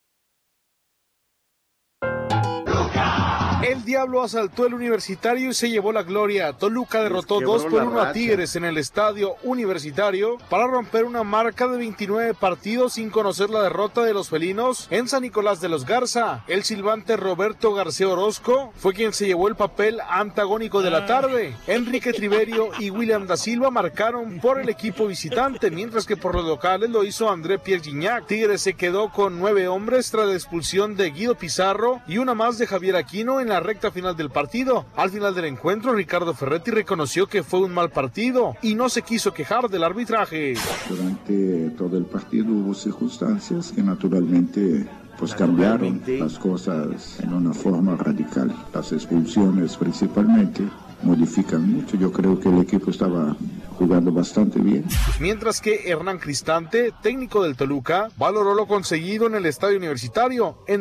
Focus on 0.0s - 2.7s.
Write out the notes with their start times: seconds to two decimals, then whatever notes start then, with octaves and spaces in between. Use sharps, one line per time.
2.02 D#1 C5 F6
2.30 A2 G5 G#5 F6
2.43 B4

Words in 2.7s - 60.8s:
El Diablo asaltó el universitario y se llevó la gloria. Toluca derrotó quebró 2 por la 1 a. Tigres en el estadio universitario para romper una marca de 29 partidos sin conocer la derrota de los felinos en San Nicolás de los Garza. El silbante Roberto García Orozco fue quien se llevó el papel antagónico de la tarde. Enrique Triverio y William da Silva marcaron por el equipo visitante, mientras que por los locales lo hizo André Pierre Gignac. Tigres se quedó con nueve hombres tras la expulsión de Guido Pizarro y una más de Javier Aquino en la recta final del partido. Al final del encuentro, Ricardo Ferretti reconoció que fue un mal partido y no se quiso quejar del arbitraje. Durante todo el partido hubo circunstancias que naturalmente pues cambiaron las cosas en una forma radical. Las expulsiones principalmente modifican mucho. Yo creo que el equipo estaba jugando bastante bien. Mientras que Hernán Cristante, técnico del Toluca, valoró lo conseguido en el estadio universitario, en